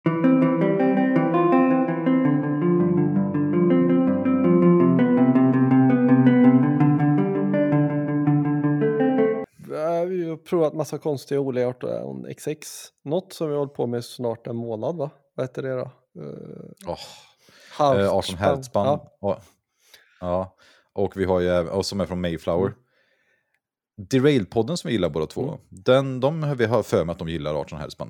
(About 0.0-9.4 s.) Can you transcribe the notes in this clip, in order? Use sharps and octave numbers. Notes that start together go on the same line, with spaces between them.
E3
C4
E3
G3
C4
C4
E3
F4
C4
E3
E3
C4
D3
D3
F3
G2
D3
G2
D3
F3
C4
C4
G2
C4
F3
F3
C3
B3
C3
C3
C3
C3
B3
C3
B3
C3
D3
D3
D3
G3
D3
D4
D3
D3
D3
D3
D3
D3
A3
C4
A3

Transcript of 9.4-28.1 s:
Vi har provat massa konstiga olika om XX. Något som vi har hållit på med snart en månad va? Vad heter det då? Uh... Oh. Uh, 18 hertzspann. Ja. Och, ja. och vi har ju, och som är från Mayflower. Mm. Derail-podden som vi gillar båda två, mm. den, de har vi för mig att de gillar 18 hertzspann.